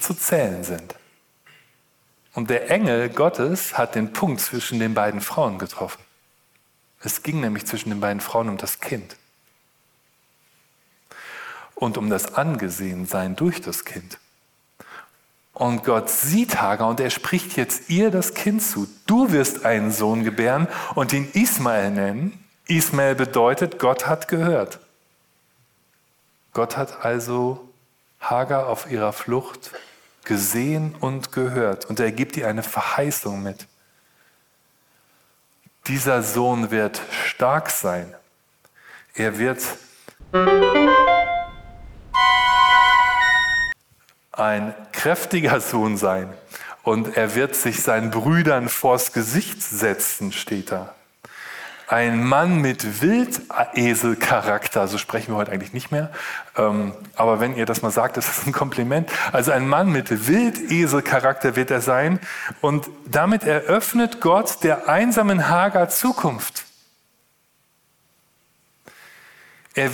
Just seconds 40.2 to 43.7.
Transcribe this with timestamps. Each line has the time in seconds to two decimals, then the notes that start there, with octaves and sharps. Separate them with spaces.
40.34 F#3
40.47 G4
40.62 B4
40.75 D4
40.87 C5
41.07 F5
42.14 F#5 B5 C6 F#6
43.20 A#6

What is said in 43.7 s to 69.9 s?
ein kräftiger Sohn sein und er wird sich seinen Brüdern vors Gesicht setzen, steht da. Ein Mann mit Wildeselcharakter, so sprechen wir heute eigentlich nicht mehr, ähm, aber wenn ihr das mal sagt, ist das ein Kompliment. Also ein Mann mit Wildeselcharakter wird er sein und damit eröffnet Gott der einsamen Hager Zukunft. Er